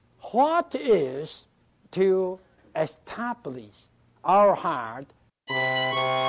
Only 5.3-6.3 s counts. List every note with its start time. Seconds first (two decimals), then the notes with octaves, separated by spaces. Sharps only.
5.50 C3 B5
5.93 C3 C#6